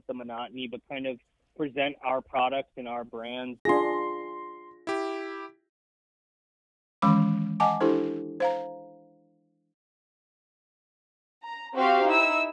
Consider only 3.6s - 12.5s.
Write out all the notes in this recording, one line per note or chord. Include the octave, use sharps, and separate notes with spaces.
D4 F4 G#4 C6 A#6
E4 G4
D#3 E3 G#3 C#4 B5 D6
D#5 F#5 G#5 A5 D6
D4 E4 G4 A4 C5
C5 F5 A#5
A#5
C4 F#4 G4 C5 F5
D#4 E4 E6